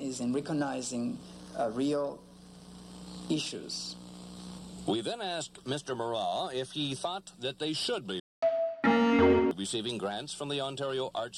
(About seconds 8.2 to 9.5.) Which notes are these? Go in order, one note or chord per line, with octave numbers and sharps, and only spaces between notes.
E5
A#3 C#4
F2 C#4 F#4 A#4